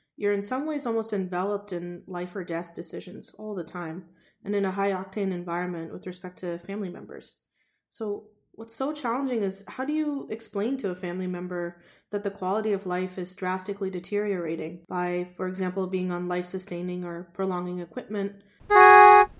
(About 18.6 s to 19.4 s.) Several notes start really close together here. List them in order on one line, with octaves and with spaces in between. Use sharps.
G#4 F#4 G#5